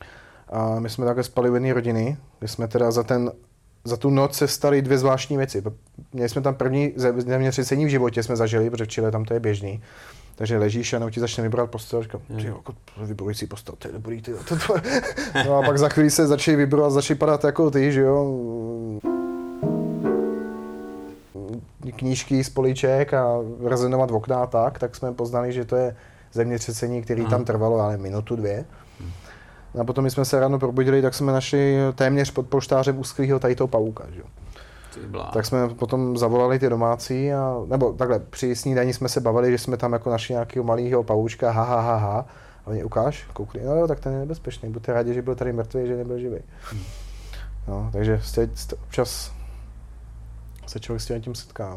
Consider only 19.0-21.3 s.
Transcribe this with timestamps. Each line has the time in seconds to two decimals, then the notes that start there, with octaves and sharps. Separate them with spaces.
19.04 C4 E4 F4
19.63 E3 G#3 A#3 D#4
20.03 A3 D4 F#4 G4 A#4